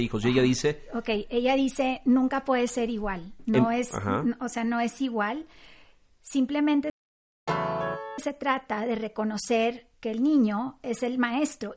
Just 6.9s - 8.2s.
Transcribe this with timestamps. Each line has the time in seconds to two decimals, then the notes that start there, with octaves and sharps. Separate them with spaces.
7.48 E2 C#3 F#3 A3 A4
7.80 C#5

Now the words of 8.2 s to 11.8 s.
se trata de reconocer que el niño es el maestro